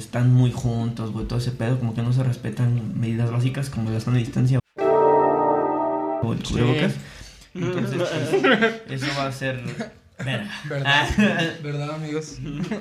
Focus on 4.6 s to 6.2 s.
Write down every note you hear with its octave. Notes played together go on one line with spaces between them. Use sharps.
F2 A#2 D3 D#4 G4 E5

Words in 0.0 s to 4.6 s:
están muy juntos, güey, todo ese pedo, como que no se respetan medidas básicas como la zona de distancia